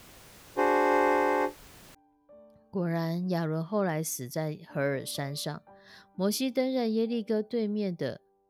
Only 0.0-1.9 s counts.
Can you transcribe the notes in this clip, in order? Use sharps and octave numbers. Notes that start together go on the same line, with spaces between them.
D4 F#4 G#4 C5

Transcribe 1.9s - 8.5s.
果然，亚伦后来死在何尔山上。摩西登在耶利哥对面的